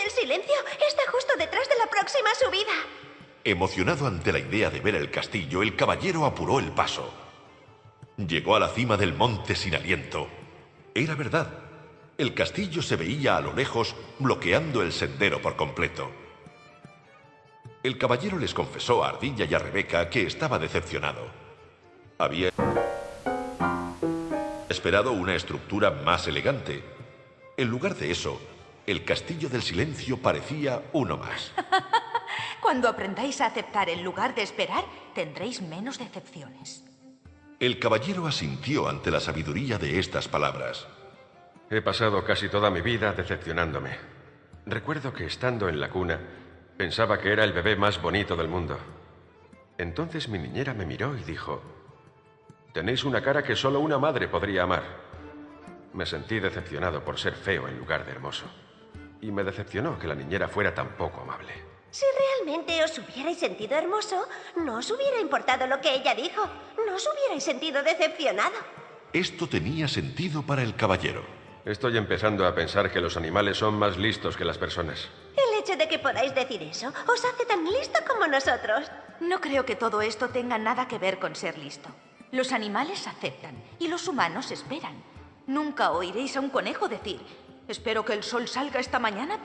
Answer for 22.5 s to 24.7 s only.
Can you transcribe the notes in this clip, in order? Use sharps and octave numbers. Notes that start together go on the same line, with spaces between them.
C#2 G2 A#2
A#4 B4 C#5 D5 F5 G5
B3 C4 G#4 F#5
F2 G5 B5 C6 D6 F6
E3
D#4 D5 G#5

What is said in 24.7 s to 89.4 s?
esperado una estructura más elegante. En lugar de eso, el castillo del silencio parecía uno más. Cuando aprendáis a aceptar en lugar de esperar, tendréis menos decepciones. El caballero asintió ante la sabiduría de estas palabras. He pasado casi toda mi vida decepcionándome. Recuerdo que estando en la cuna, pensaba que era el bebé más bonito del mundo. Entonces mi niñera me miró y dijo, Tenéis una cara que solo una madre podría amar. Me sentí decepcionado por ser feo en lugar de hermoso. Y me decepcionó que la niñera fuera tan poco amable. Si realmente os hubierais sentido hermoso, no os hubiera importado lo que ella dijo. No os hubierais sentido decepcionado. Esto tenía sentido para el caballero. Estoy empezando a pensar que los animales son más listos que las personas. El hecho de que podáis decir eso os hace tan listo como nosotros. No creo que todo esto tenga nada que ver con ser listo. Los animales aceptan y los humanos esperan. Nunca oiréis a un conejo decir, espero que el sol salga esta mañana